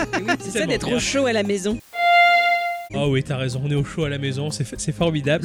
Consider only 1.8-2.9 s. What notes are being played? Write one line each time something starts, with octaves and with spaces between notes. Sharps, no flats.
F5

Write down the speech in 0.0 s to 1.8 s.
C'est ça d'être au chaud à la maison.